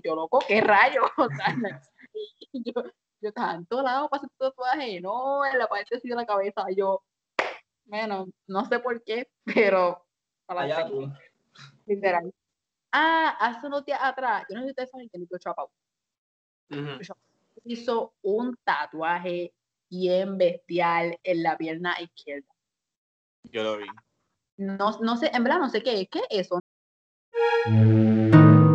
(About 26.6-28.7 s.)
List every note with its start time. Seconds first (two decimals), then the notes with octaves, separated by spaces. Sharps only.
27.32 A#4 G#5
27.65 A2
28.32 D#3 B3 D#4